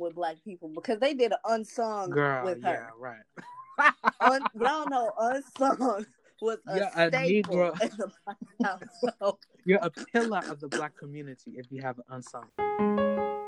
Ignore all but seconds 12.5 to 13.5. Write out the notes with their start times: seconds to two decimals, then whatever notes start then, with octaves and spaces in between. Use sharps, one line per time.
12.59 G#4
12.79 G#3
12.97 C#5
13.17 G#4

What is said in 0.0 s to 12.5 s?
with black people because they did an unsung Girl, with yeah, right. Un, y'all know unsung was a Yeah, a staple Negro. in the black household. You're a pillar of the black community if you have an unsung